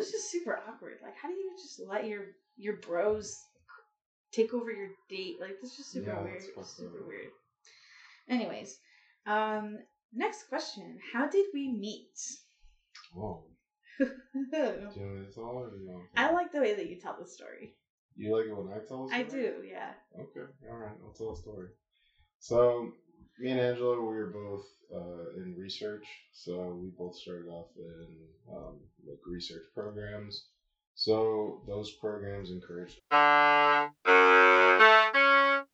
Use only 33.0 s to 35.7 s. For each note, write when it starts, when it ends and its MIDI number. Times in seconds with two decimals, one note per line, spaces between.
33.12 33.80 50
34.06 34.74 42
34.77 35.04 57
35.14 35.55 61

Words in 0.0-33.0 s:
was just super awkward. Like, how do you just let your your bros take over your date? Like, this is just super Yeah, weird. Super up. weird. Anyways, um, next question: How did we meet? Oh, do you want me to tell or do you want to tell? I like the way that you tell the story. You like it when I tell? I do, yeah. Okay, all right, I'll tell a story. So, me and Angela, we were both uh, in research. So we both started off in um, like research programs. So those programs encouraged